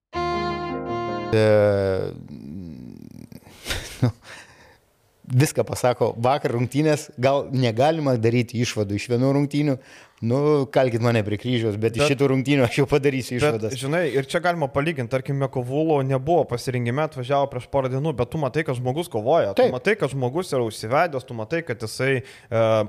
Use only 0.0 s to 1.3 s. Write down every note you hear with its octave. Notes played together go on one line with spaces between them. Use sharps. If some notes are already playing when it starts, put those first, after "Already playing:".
D#2 F4
D#3 G#3
D#3
C4 D#4 A#4
A#2 F4
G#3 D#4 C5